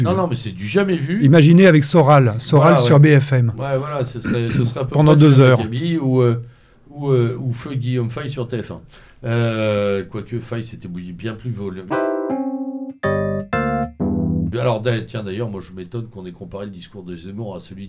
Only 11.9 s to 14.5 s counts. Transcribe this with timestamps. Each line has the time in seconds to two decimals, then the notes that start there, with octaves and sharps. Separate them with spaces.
11.91 D#4 E4 G4 B4 C5 E5
12.30 C4 C#4
13.03 G1 G3 C#5 D#5 A6
13.53 D2 A#3 C5 F5 E6 A6
14.00 E2 G2 E3